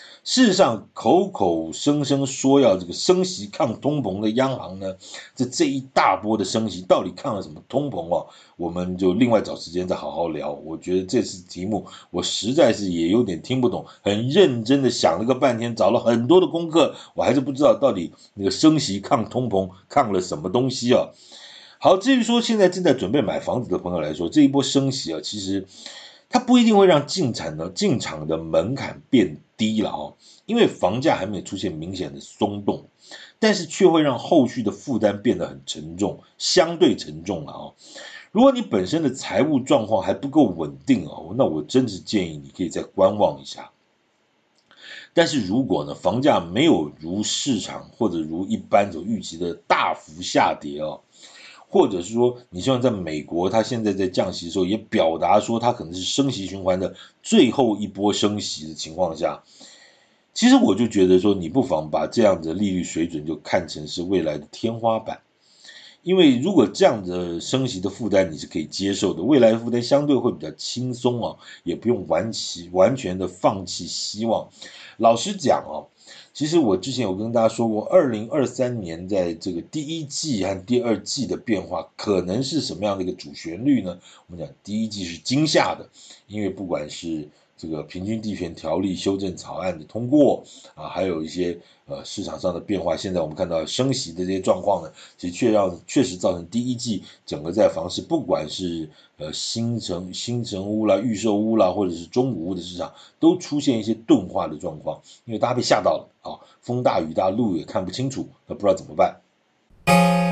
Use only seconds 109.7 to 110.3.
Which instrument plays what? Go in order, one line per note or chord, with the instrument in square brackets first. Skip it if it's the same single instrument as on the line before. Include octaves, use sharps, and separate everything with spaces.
[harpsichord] F3 C#4 G#4 C#5